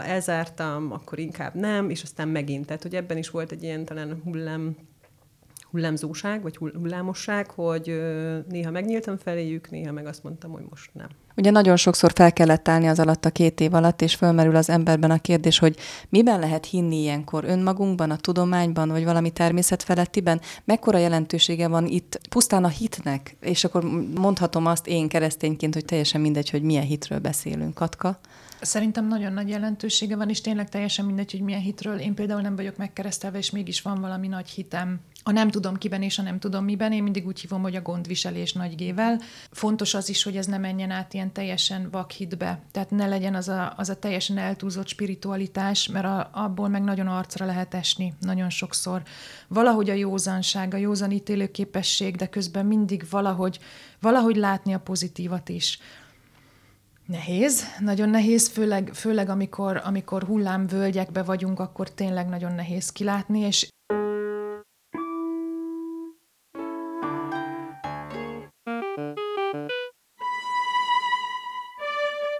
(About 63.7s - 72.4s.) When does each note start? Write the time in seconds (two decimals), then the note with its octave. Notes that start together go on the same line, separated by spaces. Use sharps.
63.90 G#3
64.94 E4 D6
66.55 C#4 E4 A4
67.02 C#2 D3 F#5 D6
67.32 G5 A#5
67.84 D2 G#5
68.10 A#3 G#4 C#5
68.67 A#3
68.82 G4
68.97 D3
69.17 G#4
69.37 G4
69.53 D3
69.69 B4
70.23 B5
71.80 D5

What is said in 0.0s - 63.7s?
elzártam, akkor inkább nem, és aztán megint. Tehát, hogy ebben is volt egy ilyen talán hullám hullámzóság, vagy hullámosság, hogy néha megnyíltam feléjük, néha meg azt mondtam, hogy most nem. Ugye nagyon sokszor fel kellett állni az alatt a két év alatt, és fölmerül az emberben a kérdés, hogy miben lehet hinni ilyenkor? Önmagunkban, a tudományban, vagy valami természetfelettiben? Mekkora jelentősége van itt pusztán a hitnek? És akkor mondhatom azt én keresztényként, hogy teljesen mindegy, hogy milyen hitről beszélünk. Katka? Szerintem nagyon nagy jelentősége van, és tényleg teljesen mindegy, hogy milyen hitről. Én például nem vagyok megkeresztelve, és mégis van valami nagy hitem a nem tudom kiben és a nem tudom miben, én mindig úgy hívom, hogy a gondviselés nagy gével. Fontos az is, hogy ez ne menjen át ilyen teljesen vakhitbe, tehát ne legyen az a, az a teljesen eltúlzott spiritualitás, mert a, abból meg nagyon arcra lehet esni nagyon sokszor. Valahogy a józanság, a józan ítélőképesség, de közben mindig valahogy, valahogy látni a pozitívat is. Nehéz, nagyon nehéz, főleg, főleg amikor, amikor hullámvölgyekbe vagyunk, akkor tényleg nagyon nehéz kilátni, és,